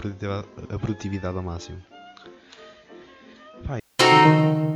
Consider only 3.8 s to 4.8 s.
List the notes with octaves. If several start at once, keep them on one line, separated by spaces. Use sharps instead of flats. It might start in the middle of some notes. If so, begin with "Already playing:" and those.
C3 C4 D#4 F#4 A4
D#3
C#3
D#3
F3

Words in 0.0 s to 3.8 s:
produtividade, a produtividade ao máximo. Pá,